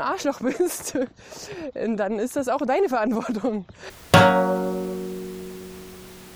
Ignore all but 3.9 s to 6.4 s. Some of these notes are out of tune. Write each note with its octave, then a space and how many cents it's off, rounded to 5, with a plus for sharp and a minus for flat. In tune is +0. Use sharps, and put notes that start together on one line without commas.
F#3 +0 A#3 +5 C#4 +25